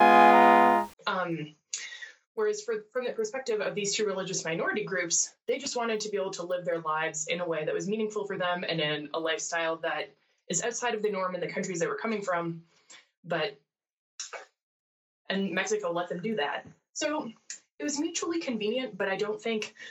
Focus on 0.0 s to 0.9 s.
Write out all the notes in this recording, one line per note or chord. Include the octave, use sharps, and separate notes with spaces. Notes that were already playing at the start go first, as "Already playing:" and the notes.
Already playing: G#3 B3 F4 G#5
A#5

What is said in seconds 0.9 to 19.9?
Um, Whereas, for, from the perspective of these two religious minority groups, they just wanted to be able to live their lives in a way that was meaningful for them and in a lifestyle that is outside of the norm in the countries they were coming from. But, and Mexico let them do that. So it was mutually convenient, but I don't think